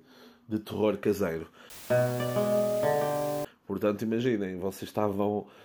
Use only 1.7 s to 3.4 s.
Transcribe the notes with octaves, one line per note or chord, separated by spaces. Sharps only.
B2
D5
G#3
D3
G4